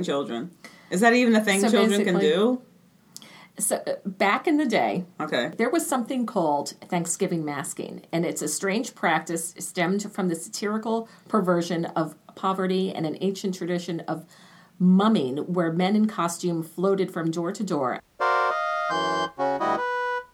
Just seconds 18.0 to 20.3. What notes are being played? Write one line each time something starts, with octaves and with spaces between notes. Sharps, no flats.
F#4 A#4 C5 D5 F5
D#5 F5
F#2 E3 C6 G6
C#3 C#4 F#4
D2 G3 E4 F#4 D#5
B4